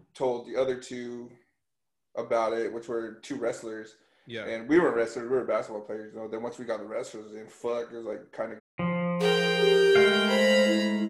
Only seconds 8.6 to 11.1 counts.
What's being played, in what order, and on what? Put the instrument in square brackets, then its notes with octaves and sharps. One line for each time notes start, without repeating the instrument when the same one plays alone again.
[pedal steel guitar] F3
[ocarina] G#4 [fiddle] A#4 G5
[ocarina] G4
[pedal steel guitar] G#3 A3 F5
[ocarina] C5 [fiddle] A#5 B5
[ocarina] E4